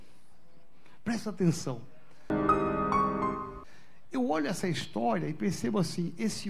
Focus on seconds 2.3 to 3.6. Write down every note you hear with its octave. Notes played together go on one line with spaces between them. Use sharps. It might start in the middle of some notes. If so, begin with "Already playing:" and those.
Already playing: C2 C3 D#3 G#3
D#6
C#6
C6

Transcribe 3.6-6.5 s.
Eu olho essa história e percebo assim: esse